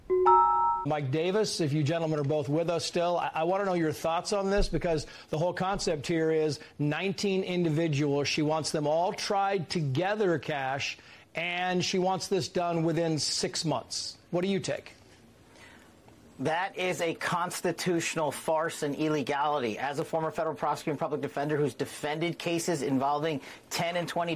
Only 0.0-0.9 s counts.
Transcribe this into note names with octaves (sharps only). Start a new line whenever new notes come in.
F#4
G#5 A#5 E6